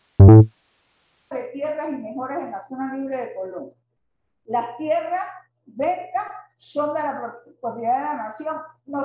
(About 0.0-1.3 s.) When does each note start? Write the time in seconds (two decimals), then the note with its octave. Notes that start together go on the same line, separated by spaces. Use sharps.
0.20 G2
0.28 A2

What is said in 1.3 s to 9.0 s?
de tierras y mejoras en la zona libre de Colón. Las tierras ventas son de la propiedad de la nación, no